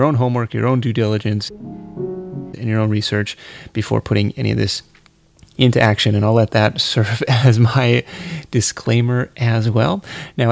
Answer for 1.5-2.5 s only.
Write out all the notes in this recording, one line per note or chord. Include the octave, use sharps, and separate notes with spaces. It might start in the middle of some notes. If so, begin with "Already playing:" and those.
Already playing: G#3 G#4
G#2 F3
F#3 F#4
C#3 F#3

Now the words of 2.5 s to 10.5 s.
and your own research before putting any of this into action, and I'll let that serve as my disclaimer as well. Now,